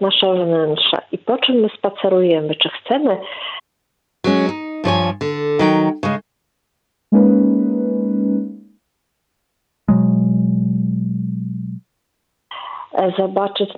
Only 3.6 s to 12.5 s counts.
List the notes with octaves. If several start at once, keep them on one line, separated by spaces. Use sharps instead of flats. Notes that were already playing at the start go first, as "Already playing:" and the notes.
F#3 G#3 C#4
D#4
G2 F3 C#5 G#5
D3
D#3 F#3 G5
C#3 G#3
G#3 A#3 C#4 D#4 B4
B2 F#3 G#3